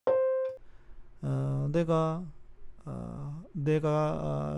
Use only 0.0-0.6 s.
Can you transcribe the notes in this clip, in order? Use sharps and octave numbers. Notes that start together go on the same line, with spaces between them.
C5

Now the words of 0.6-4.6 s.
어, 내가 어, 내가